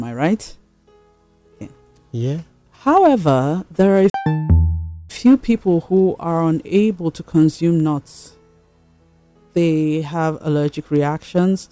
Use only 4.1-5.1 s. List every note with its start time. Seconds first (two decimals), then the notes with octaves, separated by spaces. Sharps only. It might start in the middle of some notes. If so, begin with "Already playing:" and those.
4.14 G5
4.26 D#3 A5
4.50 E2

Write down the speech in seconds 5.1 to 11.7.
few people who are unable to consume nuts they have allergic reactions